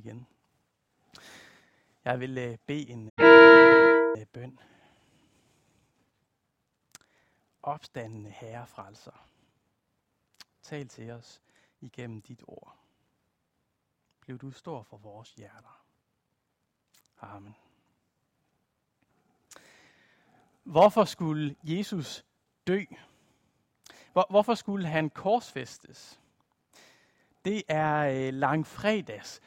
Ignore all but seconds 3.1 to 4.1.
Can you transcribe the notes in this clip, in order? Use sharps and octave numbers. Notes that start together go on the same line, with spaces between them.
E4 A#4